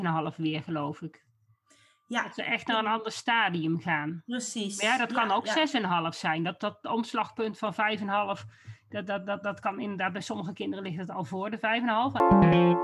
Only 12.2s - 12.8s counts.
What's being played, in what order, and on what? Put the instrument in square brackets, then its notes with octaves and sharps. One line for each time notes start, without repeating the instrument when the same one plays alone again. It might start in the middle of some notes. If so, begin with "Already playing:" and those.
Already playing: [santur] C#4 F4 A4
[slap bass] G3
E3
F3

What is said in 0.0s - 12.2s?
5,5 weer geloof ik. ja. Dat ze echt naar een ander stadium gaan. precies. Maar ja, dat kan ook ja. 6,5 zijn. Dat, dat omslagpunt van 5,5, dat, dat, dat, dat kan inderdaad bij sommige kinderen ligt het al voor de 5,5.